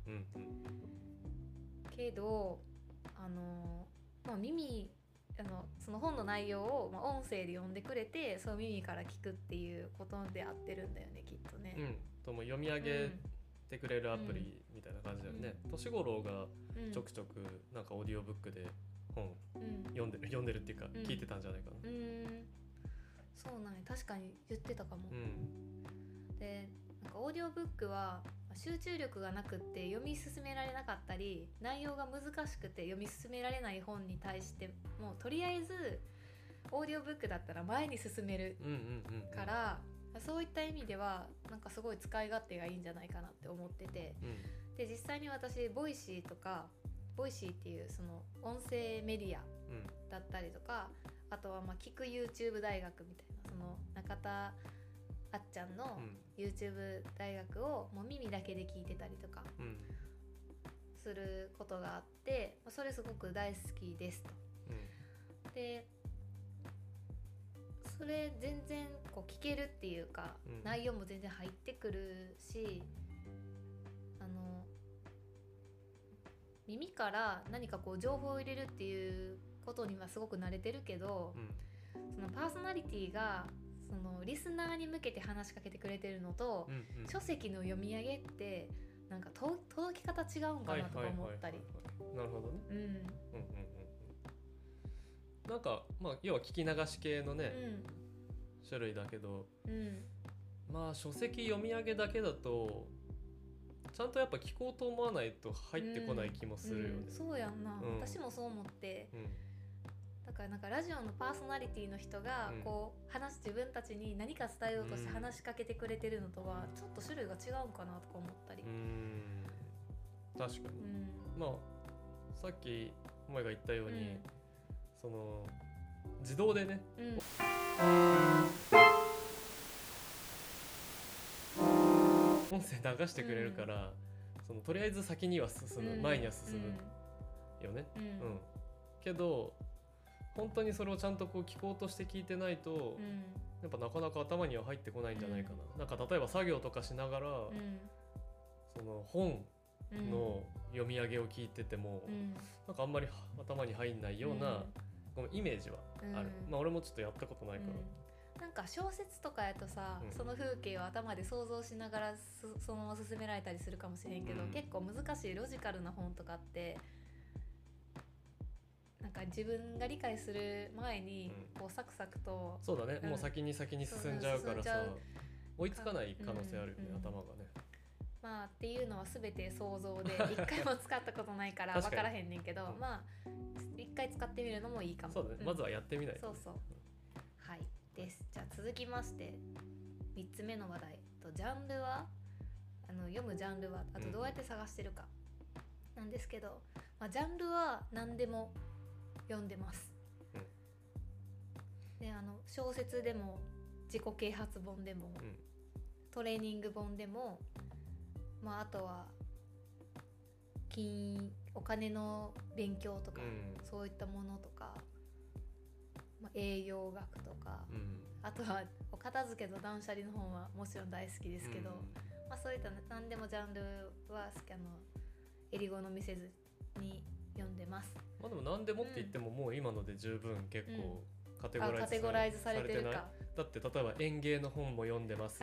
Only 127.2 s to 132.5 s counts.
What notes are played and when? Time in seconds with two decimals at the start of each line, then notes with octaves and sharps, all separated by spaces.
127.40 F4 G4
127.78 F3 F#3 E4 C5 E5
128.12 D#3 B4
128.72 G#4 A4 F5 C6 E6
131.56 E3 F3 G3 D4 D#4 F4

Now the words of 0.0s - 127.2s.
うんうんけどあの、まあ、耳あのその本の内容を、まあ、音声で読んでくれてその耳から聞くっていうことで合ってるんだよねきっとね。うん。とも読み上げてくれるアプリみたいな感じだよね、年頃がうん。ちょくちょくなんかオーディオブックで本うん。読んでる読んでるっていうかん。聞いてたんじゃないかな。うーん。そうなんや。確かに言ってたかも、うん。でなんかオーディオブックはまあ集中力がなくって読み進められなかったり内容が難しくて読み進められない本に対してもうとりあえずオーディオブックだったら前に進めるうんうんうんから、そういった意味ではなんかすごい使い勝手がいいんじゃないかなって思ってて。うん。で実際に私 Voicy とか Voicy っていうその音声メディアうん。だったりとか あとはまあ聞く YouTube 大学みたいなその中田 あっちゃんのうん。YouTube 大学をもう耳だけで聞いてたりとかうん。することがあってまあそれすごく大好きですと。でそれ全然こう聞けるっていうか、うん。内容も全然入ってくるしあの耳から何かこう情報を入れるっていうことにはすごく慣れてるけどう、ん。そのパーソナリティがそのリスナーに向けて話しかけてくれてるのと、うんうん。書籍の読み上げってなんかと届き方違うんかなとか思ったり。なるほどね。うん。うんうんうんうん。なんかまあ要は聞き流し系のね、うん。種類だけどうん。まあ書籍読み上げだけだとちゃんとやっぱ聞こうと思わないと入ってこない気もするよね。うん。そうやんな、うん。私もそう思って。うんだからなんかラジオのパーソナリティの人がうん。こう話自分たちに何か伝えようとしてうん話しかけてくれてるのとはちょっと種類が違うんかなとか思ったり。うー、ん。確かに、うん。まあさっき萌が言ったように、うん。その自動でね、うん。